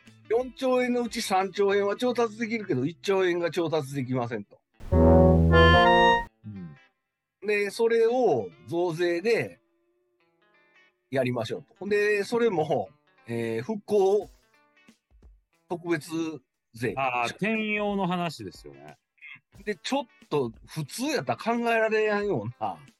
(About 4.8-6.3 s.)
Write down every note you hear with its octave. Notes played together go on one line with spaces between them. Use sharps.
E2 F#3
E3 F4
F3 A#3
A#5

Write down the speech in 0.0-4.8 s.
4兆円のうち3兆円は調達できるけど、1兆円が調達できませんと。